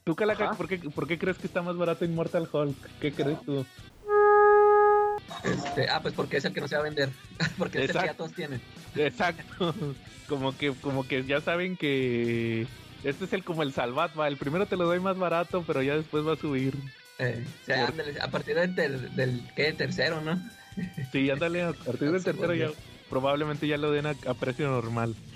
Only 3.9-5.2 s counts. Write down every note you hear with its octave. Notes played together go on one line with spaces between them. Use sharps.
G#4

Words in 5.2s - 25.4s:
Este, ah, pues porque es el que no se va a vender. porque es el que ya todos tienen. Exacto. Como que, como que ya saben que este es el como el Salvat, va. El primero te lo doy más barato, pero ya después va a subir. Eh, o sea, ándale, a partir del, ter- del ¿qué? tercero, ¿no? Sí, ándale, a partir del tercero ya probablemente ya lo den a, a precio normal.